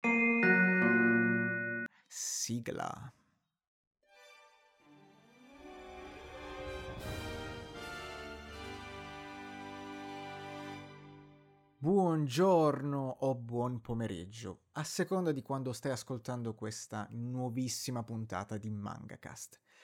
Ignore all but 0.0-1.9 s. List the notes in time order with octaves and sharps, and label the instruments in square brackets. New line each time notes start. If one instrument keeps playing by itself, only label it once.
[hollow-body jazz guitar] A#3 [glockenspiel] C7 D#7
[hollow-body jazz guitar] F#3 [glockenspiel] F#6 A#6
[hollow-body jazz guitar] A#2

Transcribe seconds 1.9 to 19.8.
Sigla. Buongiorno o buon pomeriggio, a seconda di quando stai ascoltando questa nuovissima puntata di MangaCast.